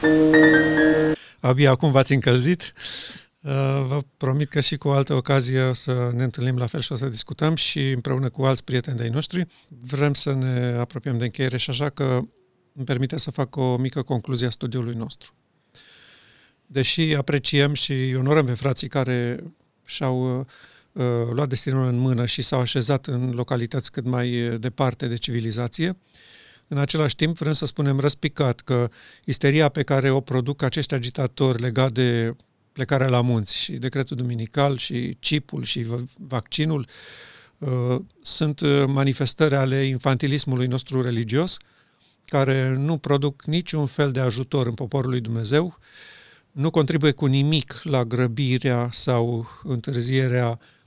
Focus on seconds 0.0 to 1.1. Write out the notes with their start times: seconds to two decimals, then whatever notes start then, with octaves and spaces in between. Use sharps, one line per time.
0.03 D#3 A6
0.18 D#3
0.33 D#3 A#6
0.43 A6
0.49 D#3
0.54 G6
0.63 D#3
0.77 D#3 G#6
0.93 D#3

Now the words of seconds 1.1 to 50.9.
abia acum v-ați încălzit. Uh, vă promit că și cu alte ocazie o să ne întâlnim la fel și o să discutăm și împreună cu alți prieteni de-ai noștri. Vrem să ne apropiem de încheiere și așa că îmi permite să fac o mică concluzie a studiului nostru. Deși apreciem și onorăm pe frații care și-au uh, uh, luat destinul în mână și s-au așezat în localități cât mai uh, departe de civilizație. În același timp, vrem să spunem răspicat că isteria pe care o produc acești agitatori legat de plecarea la munți și decretul duminical și chipul și vaccinul uh, sunt uh, manifestări ale infantilismului nostru religios care nu produc niciun fel de ajutor în poporul lui Dumnezeu, nu contribuie cu nimic la grăbirea sau întârzierea